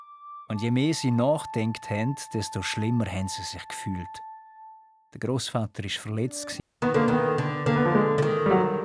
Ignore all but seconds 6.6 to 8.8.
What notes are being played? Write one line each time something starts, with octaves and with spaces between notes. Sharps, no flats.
D#3 B3
D3 A#3
D#3 B3
D3
D3 A#3
B3
F3
G#3
D3
D#3
G3
F#3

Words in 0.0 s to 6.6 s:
Und je mehr sie nachdenkt haben, desto schlimmer haben sie sich gefühlt. Der Großvater war verletzt.